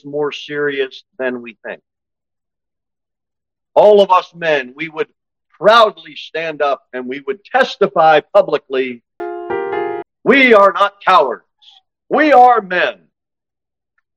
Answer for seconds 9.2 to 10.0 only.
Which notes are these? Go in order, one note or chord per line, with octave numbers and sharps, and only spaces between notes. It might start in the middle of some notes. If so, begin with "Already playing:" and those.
Already playing: F4 G#4
G4 A#4
F4 G#4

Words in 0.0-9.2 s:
more serious than we think. All of us men, we would proudly stand up and we would testify publicly,